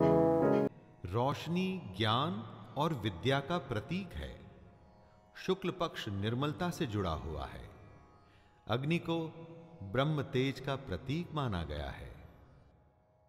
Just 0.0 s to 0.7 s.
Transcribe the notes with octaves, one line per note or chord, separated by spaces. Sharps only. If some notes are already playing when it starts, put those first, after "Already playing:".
Already playing: E2 C#3 E3 G#3
C#3 G#3 C#4 F#4 A#4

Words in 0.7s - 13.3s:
रोशनी, ज्ञान और विद्या का प्रतीक है। शुक्ल पक्ष निर्मलता से जुड़ा हुआ है। अग्नि को ब्रह्म तेज का प्रतीक माना गया है।